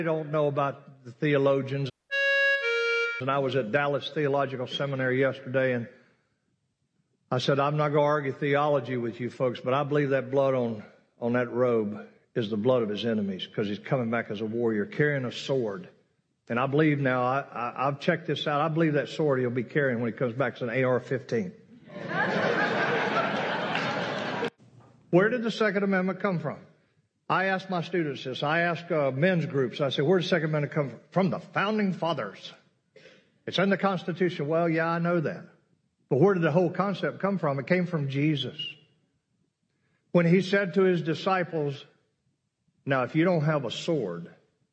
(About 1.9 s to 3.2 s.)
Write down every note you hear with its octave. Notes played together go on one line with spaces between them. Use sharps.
C#5
A#4